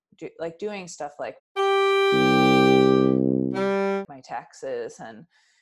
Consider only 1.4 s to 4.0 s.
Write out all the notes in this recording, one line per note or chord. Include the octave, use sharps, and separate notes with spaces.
G4
C2
G3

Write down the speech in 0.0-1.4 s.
do, like doing stuff like